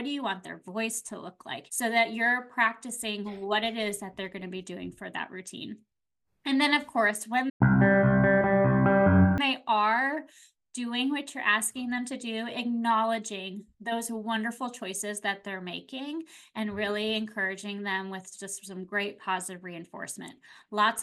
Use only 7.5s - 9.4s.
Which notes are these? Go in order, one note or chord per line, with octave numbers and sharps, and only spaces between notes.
C2
G3
C2
G3
G3
C2
G3
F#2